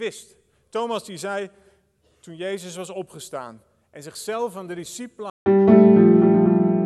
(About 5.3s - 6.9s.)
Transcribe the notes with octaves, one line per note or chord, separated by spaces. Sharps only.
G3
A3
G3
F3
G3
F3
G3